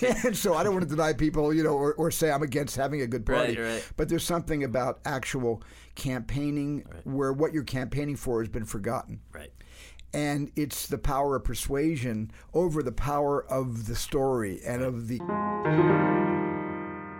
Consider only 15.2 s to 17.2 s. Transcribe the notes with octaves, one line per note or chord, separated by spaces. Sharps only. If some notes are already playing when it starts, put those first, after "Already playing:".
Already playing: F3
G#3
D#3
F3
G3